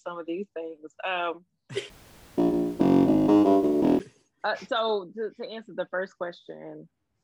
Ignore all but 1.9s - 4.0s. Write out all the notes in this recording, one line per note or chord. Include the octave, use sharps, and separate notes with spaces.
A#1
A#1
F#1
G#1
G#2
G2
D2
E1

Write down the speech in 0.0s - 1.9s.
some of these things. Um,